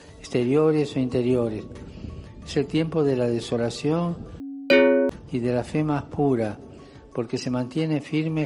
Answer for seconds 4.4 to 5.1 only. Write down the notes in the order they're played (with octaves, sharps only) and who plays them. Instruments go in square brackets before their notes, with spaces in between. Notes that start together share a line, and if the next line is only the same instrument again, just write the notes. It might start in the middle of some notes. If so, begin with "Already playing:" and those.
Already playing: [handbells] C#4
C4 F4 G#4 C#5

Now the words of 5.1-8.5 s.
y de la fe más pura, porque se mantiene firme